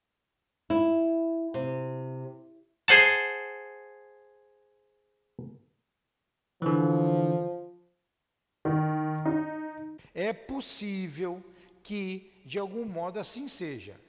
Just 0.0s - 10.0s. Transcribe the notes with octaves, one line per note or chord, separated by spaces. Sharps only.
E4
C3
G#4 C5 F#5 A5
D3 E3 F3
D#3
D#4